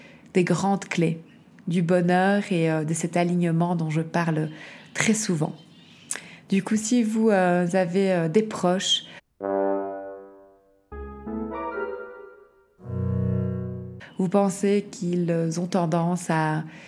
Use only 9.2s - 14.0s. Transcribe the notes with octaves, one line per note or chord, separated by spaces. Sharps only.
G2
C#2 G#4
A3 B3 E4 A4
E4 B4 C#5 A#5 D6
G4 G#4 B4 F6
F#2 B2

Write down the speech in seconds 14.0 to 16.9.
vous pensez qu'ils ont tendance à